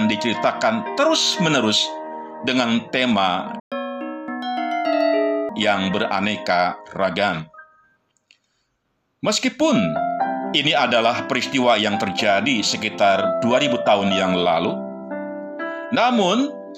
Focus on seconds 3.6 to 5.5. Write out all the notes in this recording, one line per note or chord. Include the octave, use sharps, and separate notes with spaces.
B3 C#5
D#4
B3
F#5
D#4 F5
F5
D4 E5
D#5
E5
G#4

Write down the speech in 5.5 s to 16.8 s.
yang beraneka ragam. Meskipun ini adalah peristiwa yang terjadi sekitar 2000 tahun yang lalu, namun